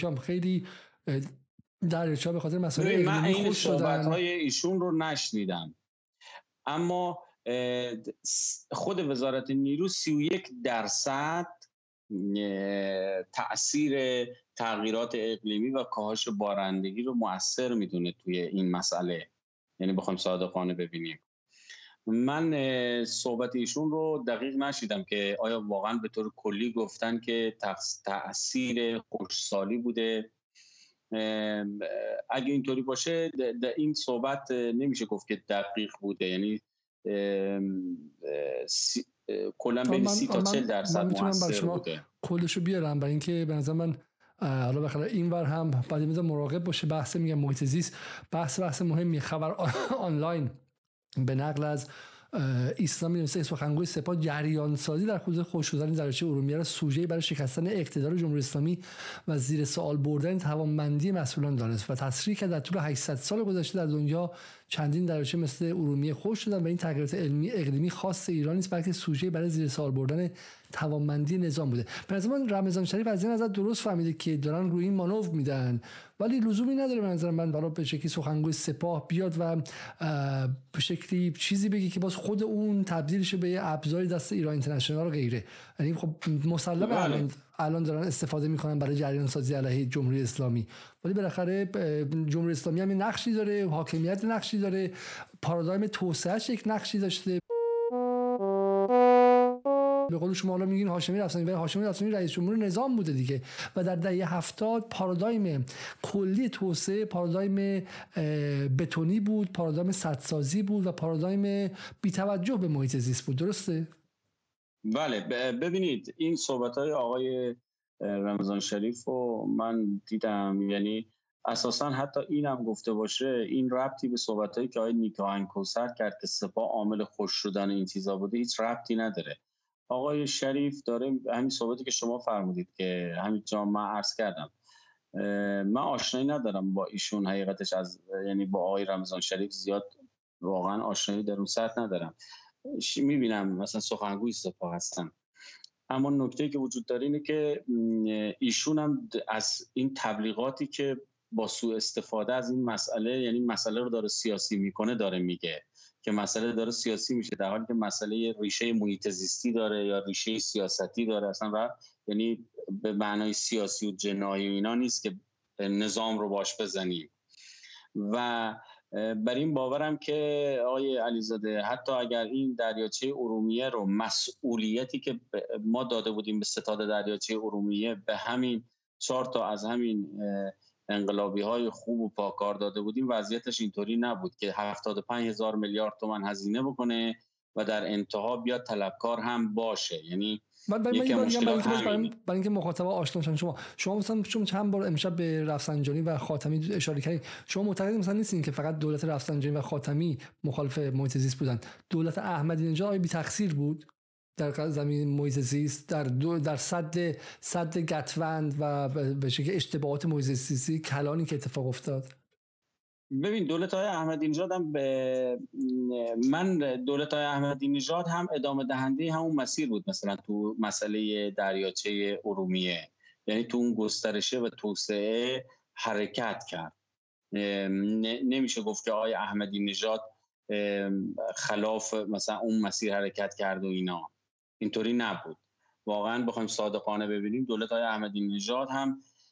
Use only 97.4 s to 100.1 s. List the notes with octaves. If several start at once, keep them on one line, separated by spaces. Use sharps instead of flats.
A#4
B3
G3
B3
C#4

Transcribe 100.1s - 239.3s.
به قول شما حالا میگین هاشمی رفسنجانی ولی هاشمی رفسنجانی رئیس جمهور نظام بوده دیگه. و در دهه هفتاد پارادایم کلی توسعه پارادایم بتونی بود پارادایم سدسازی بود و پارادایم بیتوجه به محیط زیست بود. درسته؟ بله ببینید این صحبت های آقای رمضان شریف رو من دیدم. یعنی اساسا حتی اینم گفته باشه این ربطی به صحبت که آقای نیکا کوسر کرد که سپاه عامل خوش شدن این چیزا بوده هیچ ربطی نداره. آقای شریف داره همین صحبتی که شما فرمودید که همین جا من عرض کردم. من آشنایی ندارم با ایشون حقیقتش از یعنی با آقای رمضان شریف زیاد واقعا آشنایی در اون سطح ندارم. می‌بینم مثلا سخنگوی سپاه هستن. اما نکته که وجود داره اینه که ایشون هم از این تبلیغاتی که با سوء استفاده از این مسئله یعنی مسئله رو داره سیاسی می‌کنه داره میگه که مسئله داره سیاسی میشه در حالی که مسئله ریشه محیط زیستی داره یا ریشه سیاستی داره اصلا و یعنی به معنای سیاسی و جنایی اینا نیست که نظام رو باش بزنیم. و بر این باورم که آقای علیزاده حتی اگر این دریاچه ارومیه رو مسئولیتی که ما داده بودیم به ستاد دریاچه ارومیه به همین چهار تا از همین انقلابی های خوب و پاکار داده بودیم وضعیتش اینطوری نبود که 75 هزار میلیارد تومن هزینه بکنه و در انتها بیاد طلبکار هم باشه. یعنی من برای برای اینکه مخاطب آشنا شما شما مثلا شما چند بار امشب به رفسنجانی و خاتمی اشاره کردید شما معتقد مثلا نیستین که فقط دولت رفسنجانی و خاتمی مخالف محیط زیست بودن؟ دولت احمدی نژاد بی تقصیر بود در زمین محیط زیست در دو در صد صد گتوند و به شکل اشتباهات محیط زیستی کلانی که اتفاق افتاد؟ ببین دولت های احمدی نژاد هم به من دولت های احمدی نژاد هم ادامه دهنده همون مسیر بود مثلا تو مسئله دریاچه ارومیه. یعنی تو اون گسترشه و توسعه حرکت کرد. نمیشه گفت که آقای احمدی نژاد خلاف مثلا اون مسیر حرکت کرد و اینا. اینطوری نبود. واقعا بخوایم صادقانه ببینیم دولت های احمدی نژاد هم